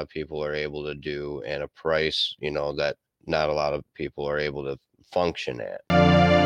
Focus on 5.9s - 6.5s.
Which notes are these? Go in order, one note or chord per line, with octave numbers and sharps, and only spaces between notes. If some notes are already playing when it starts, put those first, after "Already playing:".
Already playing: F2 D3 D5 F5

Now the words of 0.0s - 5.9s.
of people are able to do and a price you know that not a lot of people are able to function at.